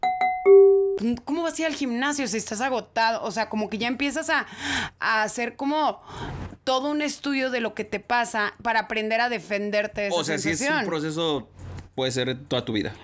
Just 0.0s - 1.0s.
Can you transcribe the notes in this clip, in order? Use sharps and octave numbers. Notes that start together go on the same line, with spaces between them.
F#5
F#5
G4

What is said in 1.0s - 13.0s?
¿cómo vas a ir al gimnasio si estás agotado? O sea, como que ya empiezas a, a hacer como todo un estudio de lo que te pasa para aprender a defenderte de esa O sea, si es un proceso, puede ser toda tu vida.